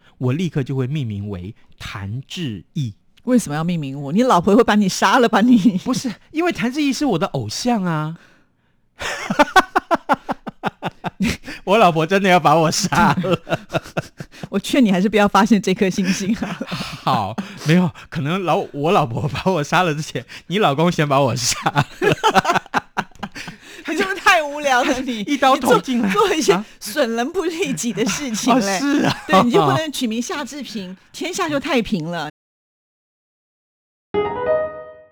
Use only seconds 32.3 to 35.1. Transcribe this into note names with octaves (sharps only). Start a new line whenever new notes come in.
G#4
A#5
B4
D#5